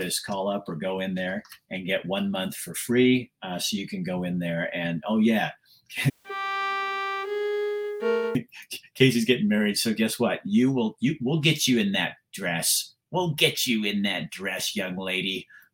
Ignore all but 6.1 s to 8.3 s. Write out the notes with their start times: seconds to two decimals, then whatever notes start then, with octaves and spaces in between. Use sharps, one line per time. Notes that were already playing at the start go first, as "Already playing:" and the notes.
6.28 G4
7.27 G#4
8.01 A3 A#4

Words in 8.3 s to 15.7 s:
Casey's getting married. So guess what? You will, you, we'll get you in that dress We'll get you in that dress, young lady.